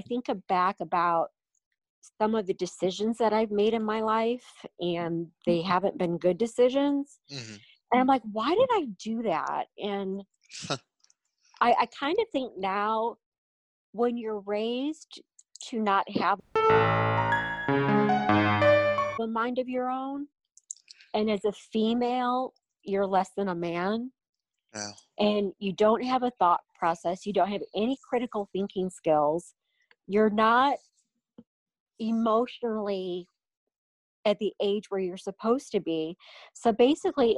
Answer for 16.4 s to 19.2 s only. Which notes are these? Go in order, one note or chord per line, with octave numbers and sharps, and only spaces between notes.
A4
A1
A#5
G#6
C#3
G#3
F#5
G#2
D5
C#6